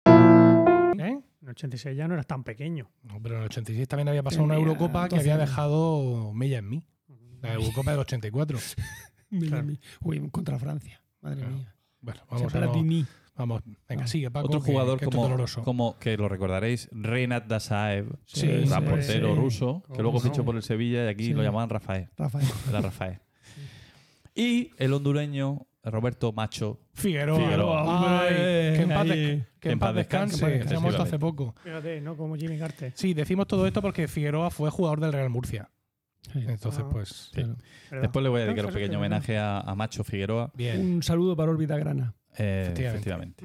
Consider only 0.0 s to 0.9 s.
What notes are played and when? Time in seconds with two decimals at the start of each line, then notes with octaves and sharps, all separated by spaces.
0.06 A#2 F3 E4
0.66 F4